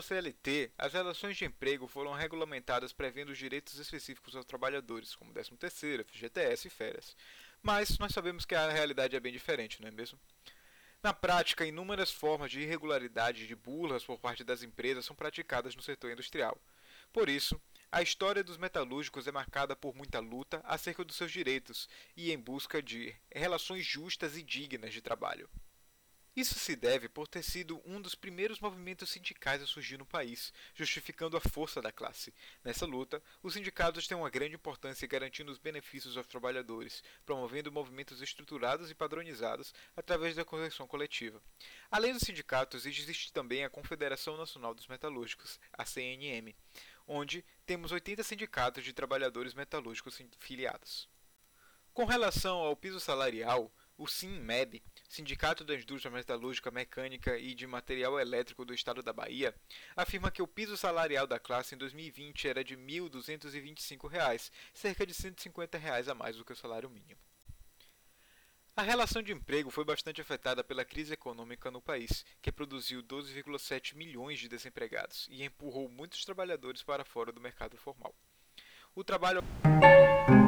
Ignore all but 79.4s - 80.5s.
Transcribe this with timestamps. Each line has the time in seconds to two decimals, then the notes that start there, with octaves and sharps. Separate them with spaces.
79.65 D#3
79.82 C#5 A5
80.28 C3 G#3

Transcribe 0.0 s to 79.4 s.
CLT, as relações de emprego foram regulamentadas prevendo os direitos específicos aos trabalhadores, como 13º, FGTS e férias. Mas nós sabemos que a realidade é bem diferente, não é mesmo? Na prática, inúmeras formas de irregularidade e de burlas por parte das empresas são praticadas no setor industrial. Por isso, a história dos metalúrgicos é marcada por muita luta acerca dos seus direitos e em busca de relações justas e dignas de trabalho. Isso se deve por ter sido um dos primeiros movimentos sindicais a surgir no país, justificando a força da classe. Nessa luta, os sindicatos têm uma grande importância garantindo os benefícios aos trabalhadores, promovendo movimentos estruturados e padronizados através da convenção coletiva. Além dos sindicatos, existe também a Confederação Nacional dos Metalúrgicos, a CNM, onde temos 80 sindicatos de trabalhadores metalúrgicos filiados. Com relação ao piso salarial, o SINMEB, Sindicato da Indústria Metalúrgica, Mecânica e de Material Elétrico do Estado da Bahia, afirma que o piso salarial da classe em 2020 era de R$ 1.225, cerca de 150 reais a mais do que o salário mínimo. A relação de emprego foi bastante afetada pela crise econômica no país, que produziu 12,7 milhões de desempregados e empurrou muitos trabalhadores para fora do mercado formal. O trabalho